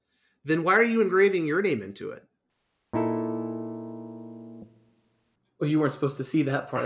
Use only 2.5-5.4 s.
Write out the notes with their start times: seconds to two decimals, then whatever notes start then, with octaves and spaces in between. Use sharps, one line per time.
2.93 A#2 D#4 E4 A4